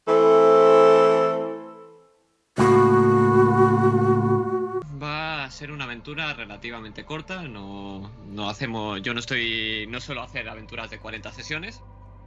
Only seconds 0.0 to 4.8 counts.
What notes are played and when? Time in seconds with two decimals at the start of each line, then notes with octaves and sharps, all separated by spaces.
0.08 E3 A3 C4 A4
2.58 C#2 A2 A#3 F#4